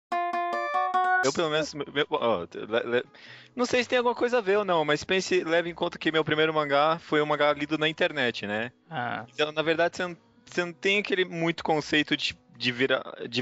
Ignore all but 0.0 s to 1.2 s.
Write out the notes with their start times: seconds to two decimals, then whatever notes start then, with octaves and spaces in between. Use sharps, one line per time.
0.12 F4
0.33 F4
0.53 D5
0.74 F#4
0.94 F#4
1.04 F#5